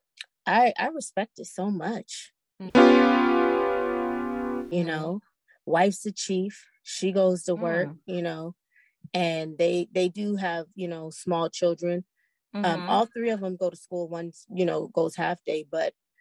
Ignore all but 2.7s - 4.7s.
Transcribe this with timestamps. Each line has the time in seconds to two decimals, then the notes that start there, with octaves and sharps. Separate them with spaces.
2.75 B3 C#4 F4 G4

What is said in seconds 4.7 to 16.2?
you know wife's the chief she goes to work mm. you know and they they do have you know small children um, mm-hmm. um all three of them go to school one you know goes half day but